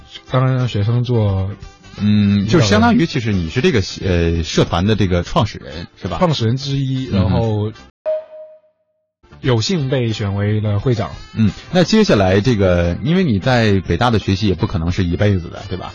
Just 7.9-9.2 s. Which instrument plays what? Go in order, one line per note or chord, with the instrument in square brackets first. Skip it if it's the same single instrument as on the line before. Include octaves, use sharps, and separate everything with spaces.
[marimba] D#5